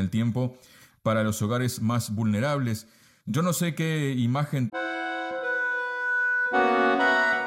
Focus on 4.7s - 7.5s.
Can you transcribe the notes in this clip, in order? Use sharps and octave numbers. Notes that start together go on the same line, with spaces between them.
E4 C5 F#5
B4
A#3 B3 C#4 F#4 F#5
B4 E5 F#5 A#5 B5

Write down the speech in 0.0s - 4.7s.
el tiempo para los hogares más vulnerables. Yo no sé qué imagen